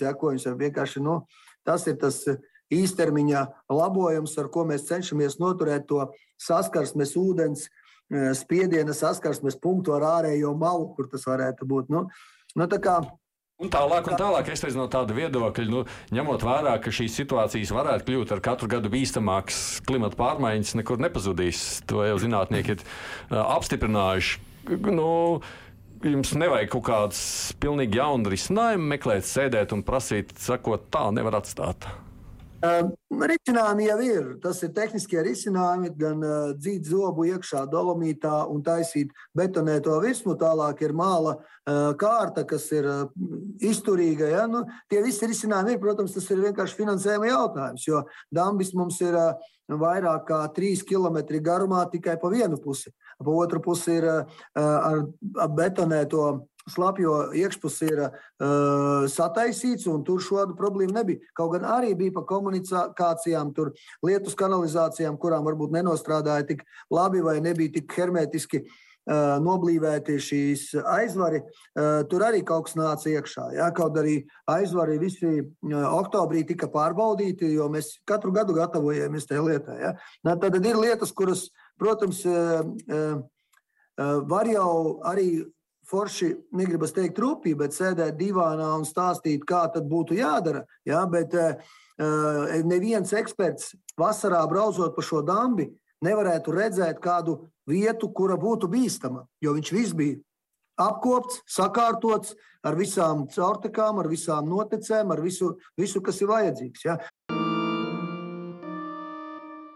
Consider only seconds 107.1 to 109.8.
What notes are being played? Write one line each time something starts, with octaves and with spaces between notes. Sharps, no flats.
E3 A3 A#3 D#4 D6 F6
F3
D#4 D5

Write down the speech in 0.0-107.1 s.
Ja, viņš vienkārši nu, tas ir tas īstermiņa labojums, ar ko mēs cenšamies noturēt to saskarsmes ūdens eh, spiediena saskarsmes punktu ar ārējo malu, kur tas varētu būt. Nu, nu, kā, Un tālāk, un tālāk es teicu, no tāda viedokļa, nu, ņemot vērā, ka šīs situācijas varētu kļūt ar katru gadu bīstamākas, klimata pārmaiņas nekur nepazudīs. To jau zinātnieki ir apstiprinājuši. Nu, jums nevajag kaut kādas pilnīgi jaunas risinājumus meklēt, sēdēt un prasīt, sakot, tā nevar atstāt. Uh, risinājumi jau ir. Tas ir tehniskie risinājumi, gan uh, dzīt zobu iekšā dolomītā un taisīt betonēto virsmu. Tālāk ir māla uh, kārta, kas ir uh, izturīga. Ja? Nu, tie visi risinājumi ir, protams, tas ir vienkārši finansējuma jautājums, jo dambis mums ir vairāk kā 3 km garumā tikai pa vienu pusi. Pa otru pusi ir ar betonēto slapjo iekšpus ir uh, sataisīts, un tur šādu problēmu nebija. Kaut gan arī bija pa komunikācijām, tur lietus kanalizācijām, kurām varbūt nenostrādāja tik labi vai nebija tik hermetiski. Uh, noblīvēti šīs aizvari, uh, tur arī kaut kas nāca iekšā. Ja? Kaut arī aizvari visi oktobrī tika pārbaudīti, jo mēs katru gadu gatavojamies tajā lietā. Ja? Tad ir lietas, kuras, protams, var jau arī forši, negribas teikt, rupji, bet sēdēt divānā un stāstīt, kā tas būtu jādara. Ja? Bet uh, neviens eksperts vasarā braucot pa šo dambi nevarētu redzēt kādu vietu, kura būtu bīstama, jo viņš viss bija apkopts, sakārtots ar visām caurtekām, ar visām noticēm, ar visu, visu kas ir vajadzīgs. Ja?